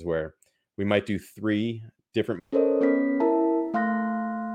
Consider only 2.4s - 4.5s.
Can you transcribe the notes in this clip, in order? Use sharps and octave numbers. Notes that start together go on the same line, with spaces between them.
C#4 A4 A#4 C5 C#5 D#5
B3 C#4 B4 B6
E4 A#4 E5 A5 A#5
A3 F5 C6 F#6 A#6